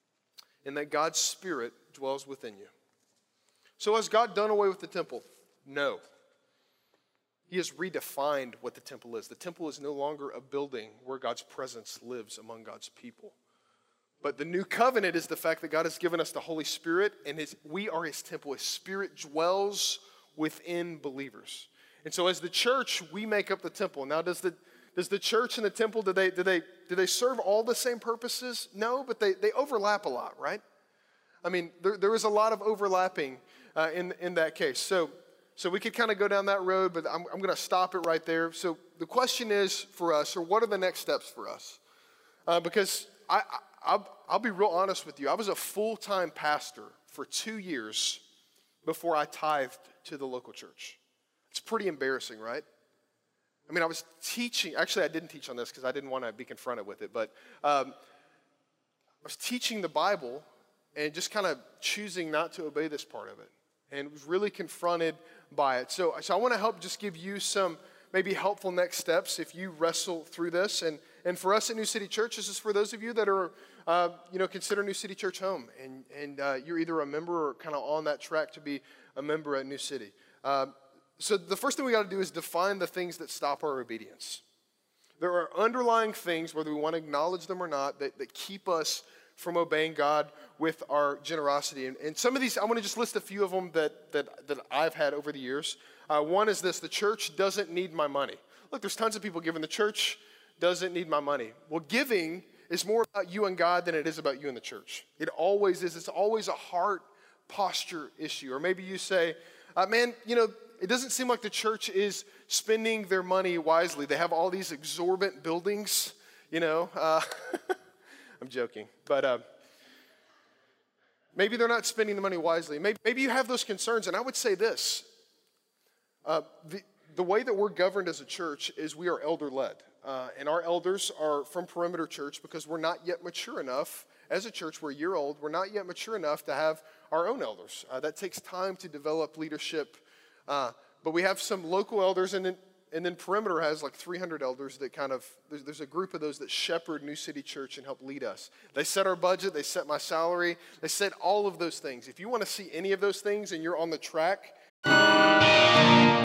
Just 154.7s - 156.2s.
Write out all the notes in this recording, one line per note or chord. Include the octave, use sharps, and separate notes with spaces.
E3 G3 G#3 D#4 F#6
A#2 D#5
D3 F3 A#3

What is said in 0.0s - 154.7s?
and that God's Spirit dwells within you? So has God done away with the temple? No. He has redefined what the temple is. The temple is no longer a building where God's presence lives among God's people. But the new covenant is the fact that God has given us the Holy Spirit, and his, we are His temple. His Spirit dwells within believers. And so, as the church, we make up the temple. Now, does the, does the church and the temple, do they, do, they, do they serve all the same purposes? No, but they, they overlap a lot, right? I mean, there, there is a lot of overlapping uh, in, in that case. So, so we could kind of go down that road, but I'm, I'm going to stop it right there. So the question is for us, or what are the next steps for us? Uh, because I, I, will I'll be real honest with you. I was a full time pastor for two years before I tithed to the local church. It's pretty embarrassing, right? I mean, I was teaching, actually, I didn't teach on this because I didn't want to be confronted with it, but um, I was teaching the Bible and just kind of choosing not to obey this part of it and was really confronted by it. So, so I want to help just give you some maybe helpful next steps if you wrestle through this. And, and for us at New City Church, this is for those of you that are, uh, you know, consider New City Church home. And, and uh, you're either a member or kind of on that track to be a member at New City. Uh, so the first thing we got to do is define the things that stop our obedience. There are underlying things, whether we want to acknowledge them or not, that, that keep us from obeying God with our generosity. And, and some of these, I want to just list a few of them that, that, that I've had over the years. Uh, one is this the church doesn't need my money. Look, there's tons of people giving. The church doesn't need my money. Well, giving is more about you and God than it is about you and the church. It always is. It's always a heart posture issue. Or maybe you say, uh, man, you know, it doesn't seem like the church is spending their money wisely. They have all these exorbitant buildings, you know. Uh, I'm joking. But uh, maybe they're not spending the money wisely. Maybe, maybe you have those concerns. And I would say this uh, the, the way that we're governed as a church is we are elder led. Uh, and our elders are from Perimeter Church because we're not yet mature enough. As a church, we're a year old. We're not yet mature enough to have our own elders. Uh, that takes time to develop leadership. Uh, but we have some local elders, and and then Perimeter has like 300 elders that kind of, there's, there's, a group of those that shepherd New City Church and help lead us. They set our budget, they set my salary, they set all of those things. If you want to see any of those things and you're on the track